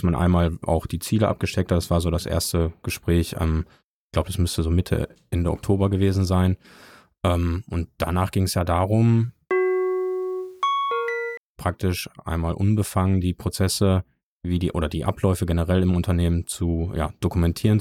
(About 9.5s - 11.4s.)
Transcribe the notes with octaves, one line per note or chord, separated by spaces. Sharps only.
F#4
C#6
A#4
B6